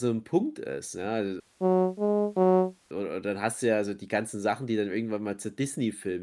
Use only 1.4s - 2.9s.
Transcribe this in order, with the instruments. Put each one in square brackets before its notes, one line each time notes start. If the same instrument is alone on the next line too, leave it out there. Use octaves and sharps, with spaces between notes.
[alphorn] F#3
G#3
F#3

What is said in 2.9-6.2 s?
und dann hast du ja so die ganzen Sachen, die dann irgendwann mal zu Disney-Filmen